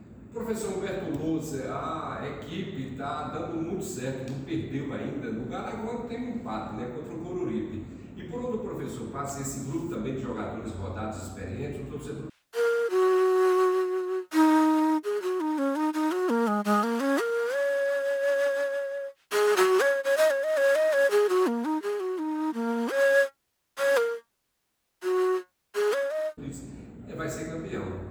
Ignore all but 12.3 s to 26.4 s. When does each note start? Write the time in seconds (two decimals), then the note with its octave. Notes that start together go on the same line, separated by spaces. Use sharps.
12.55 A#4
12.90 F#4
14.33 D#4
15.04 G#4
15.22 F#4
15.41 D#4
15.58 C#4
15.76 D#4
15.94 D#4
16.12 F#4
16.29 A#3
16.47 G#3
16.65 G#3
16.83 A#3
17.00 C#4
17.19 A#4
17.54 C#5
19.33 G#4
19.57 F#4
19.80 C#5
20.04 C#5
20.17 D#5
20.30 C#5
20.44 D#5
20.57 C#5
20.75 D#5
20.93 C#5
21.11 G#4
21.29 F#4
21.47 A#3
21.65 D#4
21.83 G#4
22.00 F#4
22.18 D#4
22.54 A#3
22.90 C#5
23.79 C#5
23.97 A#4
25.03 F#4
25.75 G#4
25.93 C#5
26.11 D#5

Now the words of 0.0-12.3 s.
Professor Humberto Lousa, a equipe está dando muito certo, não perdeu ainda. No Garaguá tem um empate né, contra o Coruripe. E por onde o professor passa esse grupo também de jogadores rodados experientes, o torcedor